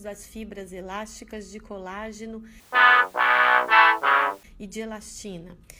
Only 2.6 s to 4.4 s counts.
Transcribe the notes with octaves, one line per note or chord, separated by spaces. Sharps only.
F#2 B3
B1 B2
E3 A3
G2 C#3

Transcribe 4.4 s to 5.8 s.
e de elastina.